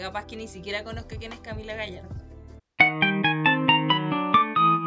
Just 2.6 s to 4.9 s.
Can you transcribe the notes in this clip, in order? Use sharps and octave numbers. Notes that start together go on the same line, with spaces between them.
D#3 F#5
G3 G5
D#3 G#5
C4 A5
D#3 A#5
F#3 B5
D4
A3 D6
E3 D#6